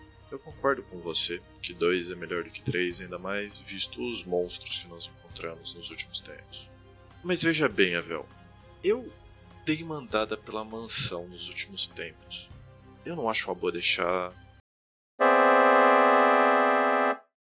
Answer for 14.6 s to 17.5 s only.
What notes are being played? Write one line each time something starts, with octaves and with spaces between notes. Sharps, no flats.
B3 C4 G#4 C5 D5 E5